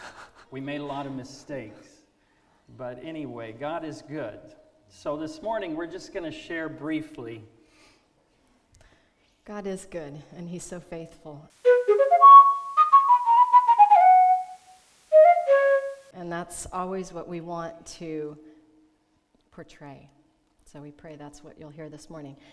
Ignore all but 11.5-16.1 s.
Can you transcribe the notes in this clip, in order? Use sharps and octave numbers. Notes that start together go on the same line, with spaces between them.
B4
G#4
C#5
F5
C#6
D#6
C#6
B5
A#5
B5
B5
A#5
G#5
G#5
F5
F#5
D#5
F5
C#5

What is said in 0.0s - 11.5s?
We made a lot of mistakes. But anyway, God is good. So this morning, we're just going to share briefly. God is good, and He's so faithful.